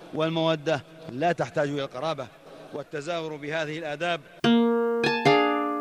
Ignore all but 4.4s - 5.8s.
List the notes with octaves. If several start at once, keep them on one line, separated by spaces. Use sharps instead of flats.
A#3
G#5 A5
D4 G#4 F5